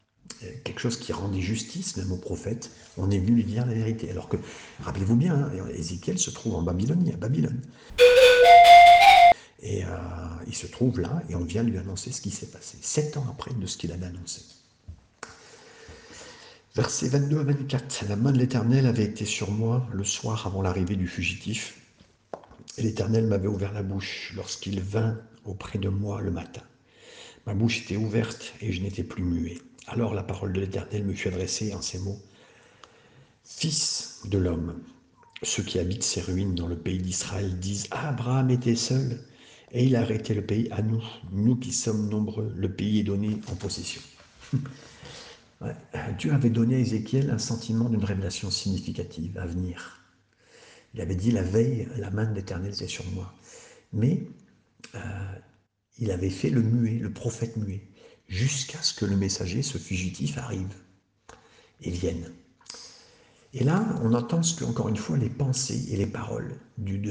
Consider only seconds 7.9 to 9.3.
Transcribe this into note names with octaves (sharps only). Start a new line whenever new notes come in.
B4
C5
B4
F5
F5
F5
G5
F#5
F5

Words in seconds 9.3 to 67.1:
Et euh, il se trouve là et on vient lui annoncer ce qui s'est passé, sept ans après de ce qu'il avait annoncé. Versets 22 à 24. La main de l'Éternel avait été sur moi le soir avant l'arrivée du fugitif. Et l'Éternel m'avait ouvert la bouche lorsqu'il vint auprès de moi le matin. Ma bouche était ouverte et je n'étais plus muet. Alors la parole de l'Éternel me fut adressée en ces mots. Fils de l'homme, ceux qui habitent ces ruines dans le pays d'Israël disent Abraham était seul et il a arrêté le pays à nous, nous qui sommes nombreux, le pays est donné en possession. Dieu avait donné à Ézéchiel un sentiment d'une révélation significative à venir. Il avait dit la veille, la main de l'Éternel était sur moi. Mais euh, il avait fait le muet, le prophète muet, jusqu'à ce que le messager, ce fugitif, arrive et vienne. Et là, on entend ce que, encore une fois, les pensées et les paroles de